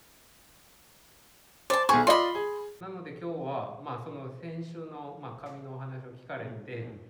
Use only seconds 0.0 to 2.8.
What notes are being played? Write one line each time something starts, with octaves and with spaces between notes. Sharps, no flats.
C5 D5 A5
B1 G#4 C5 C#6
F4 D5 D#5 B5 C6
G#4